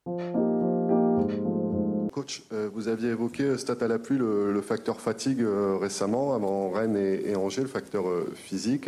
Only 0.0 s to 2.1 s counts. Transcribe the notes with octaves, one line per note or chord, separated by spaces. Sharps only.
F3
A#3 D#4 G4
F3
A#3 D#4 G4
G#2
F3 A3
G#2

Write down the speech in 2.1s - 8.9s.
coach, Euh, vous aviez évoqué euh, Stade à la le, facteur fatigue euh, récemment avant Rennes et, Angers, le facteur euh, physique